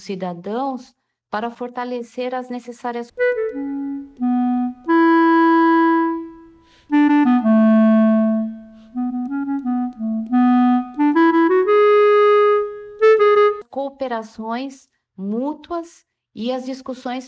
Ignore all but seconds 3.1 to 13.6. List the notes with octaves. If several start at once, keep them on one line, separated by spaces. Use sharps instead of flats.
B4
A4
C#4
B3
E4
D4
D4
B3
A3
B3
B3
C#4
C#4
B3
A3
B3
D4
E4
E4
F#4
G#4
A4
G#4
G#4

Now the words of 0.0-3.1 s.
cidadãos para fortalecer as necessárias